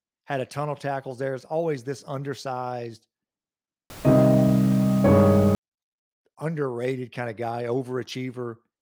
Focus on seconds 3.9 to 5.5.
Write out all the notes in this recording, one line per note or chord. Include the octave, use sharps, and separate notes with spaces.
C3 D#3 G3 D#5
G2 D#3 G#3 C#5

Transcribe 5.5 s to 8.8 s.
underrated kind of guy, overachiever.